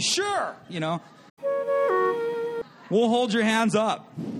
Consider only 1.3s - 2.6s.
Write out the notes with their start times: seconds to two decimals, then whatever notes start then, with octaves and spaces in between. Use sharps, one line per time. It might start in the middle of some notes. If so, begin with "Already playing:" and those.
1.43 A#4 C#5
1.66 C#5
1.89 F#4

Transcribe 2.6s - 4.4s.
we'll hold your hands up.